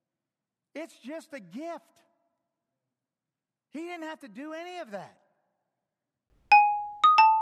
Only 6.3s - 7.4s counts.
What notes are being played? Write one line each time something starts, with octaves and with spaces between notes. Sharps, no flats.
G#5
D#6
A5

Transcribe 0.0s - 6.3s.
It's just a gift. He didn't have to do any of that.